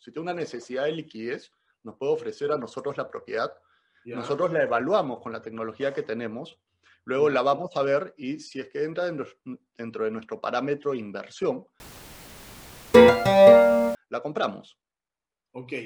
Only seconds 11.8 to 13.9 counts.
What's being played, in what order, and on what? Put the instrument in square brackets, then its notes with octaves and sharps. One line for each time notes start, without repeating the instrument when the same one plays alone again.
[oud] F2 A#3 B4
F5
G3
A#3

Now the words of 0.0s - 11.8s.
Si tiene una necesidad de liquidez, nos puede ofrecer a nosotros la propiedad. Nosotros la evaluamos con la tecnología que tenemos, luego la vamos a ver y si es que entra dentro, de nuestro parámetro inversión,